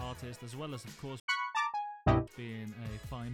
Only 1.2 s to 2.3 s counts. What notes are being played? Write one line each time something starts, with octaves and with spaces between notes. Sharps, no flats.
B5 C#6 F#6 C#7
A5 A#5 D6
G#5
C2 G2 B2 E4 G4 D#5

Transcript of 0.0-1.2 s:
artist, as well as, of course,